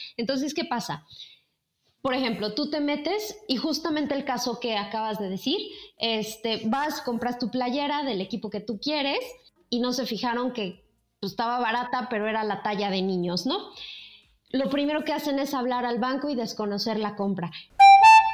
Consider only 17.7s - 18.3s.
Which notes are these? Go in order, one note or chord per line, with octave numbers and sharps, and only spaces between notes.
G5
A5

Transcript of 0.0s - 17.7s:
Entonces, ¿qué pasa? Por ejemplo, tú te metes y justamente el caso que acabas de decir, este, vas, compras tu playera del equipo que tú quieres y no se fijaron que pues, estaba barata, pero era la talla de niños, ¿no? Lo primero que hacen es hablar al banco y desconocer la compra.